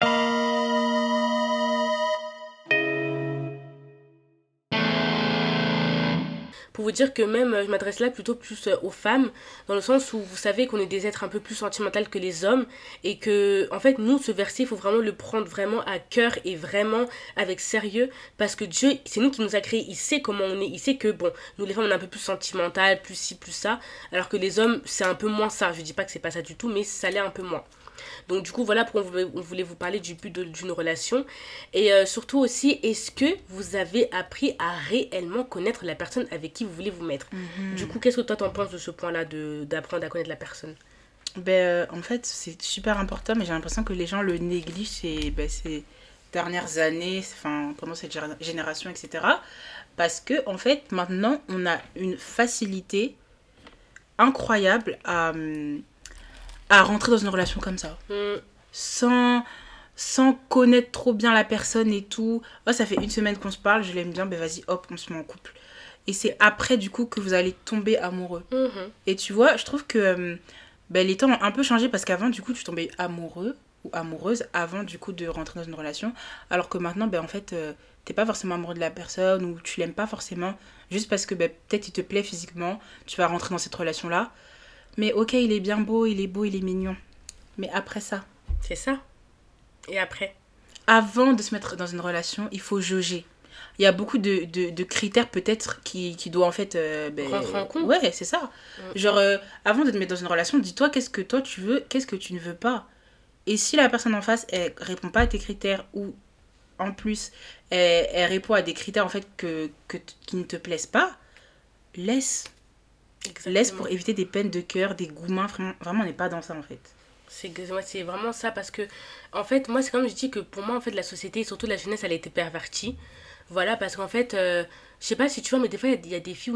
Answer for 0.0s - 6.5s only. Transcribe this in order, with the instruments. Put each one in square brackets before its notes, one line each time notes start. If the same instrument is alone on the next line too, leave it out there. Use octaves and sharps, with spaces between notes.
[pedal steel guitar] A#3 F5 [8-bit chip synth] D#5 B5
[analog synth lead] C#3 [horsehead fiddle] E4 [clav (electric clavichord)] D#5
[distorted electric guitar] E2 A3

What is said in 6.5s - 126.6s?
pour vous dire que même, je m'adresse là plutôt plus euh, aux femmes, dans le sens où vous savez qu'on est des êtres un peu plus sentimentaux que les hommes, et que, en fait, nous, ce verset, il faut vraiment le prendre vraiment à cœur et vraiment avec sérieux, parce que Dieu, c'est nous qui nous a créés, il sait comment on est, il sait que, bon, nous les femmes, on est un peu plus sentimentales, plus ci, plus ça, alors que les hommes, c'est un peu moins ça. Je dis pas que c'est pas ça du tout, mais ça l'est un peu moins. Donc du coup, voilà pourquoi on voulait vous parler du but d'une relation. Et euh, surtout aussi, est-ce que vous avez appris à réellement connaître la personne avec qui vous voulez vous mettre? Mhm. Du coup, qu'est-ce que toi t'en penses de ce point-là, d'apprendre à connaître la personne? Ben, euh, En fait, c'est super important, mais j'ai l'impression que les gens le négligent ces, ben, ces dernières années, enfin, pendant cette génération, etc. Parce que, en fait, maintenant, on a une facilité incroyable à... À rentrer dans une relation comme ça. Mm. Sans, sans connaître trop bien la personne et tout. Oh, ça fait une semaine qu'on se parle, je l'aime bien, ben vas-y, hop, on se met en couple. Et c'est après, du coup, que vous allez tomber amoureux. Mm-hmm. Et tu vois, je trouve que euh, ben, les temps ont un peu changé parce qu'avant, du coup, tu tombais amoureux ou amoureuse avant, du coup, de rentrer dans une relation. Alors que maintenant, ben, en fait, euh, t'es pas forcément amoureux de la personne ou tu l'aimes pas forcément. Juste parce que ben, peut-être il te plaît physiquement, tu vas rentrer dans cette relation-là. Mais ok, il est bien beau, il est beau, il est mignon. Mais après ça. C'est ça. Et après? Avant de se mettre dans une relation, il faut jauger. Il y a beaucoup de, de, critères peut-être qui, qui doivent en fait... Euh, ben, compte. Ouais, c'est ça. Mm. Genre, euh, avant de te mettre dans une relation, dis-toi qu'est-ce que toi tu veux, qu'est-ce que tu ne veux pas? Et si la personne en face, elle répond pas à tes critères ou en plus, elle, elle répond à des critères en fait que, que, qui ne te plaisent pas, laisse. Laisse pour éviter des peines de cœur, des gourmands. Vraiment, vraiment on n'est pas dans ça en fait. C'est vraiment ça parce que, en fait, moi, c'est comme je dis que pour moi, en fait, la société et surtout la jeunesse, elle a été pervertie. Voilà, parce qu'en fait, euh, je sais pas si tu vois, mais des fois, il y, a des filles ou